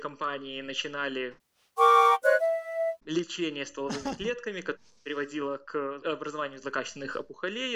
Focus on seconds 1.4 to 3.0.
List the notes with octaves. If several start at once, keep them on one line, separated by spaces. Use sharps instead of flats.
A#4 G5 C#6 D6
C5 C#5 D#5 F#6
E5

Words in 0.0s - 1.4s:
компании начинали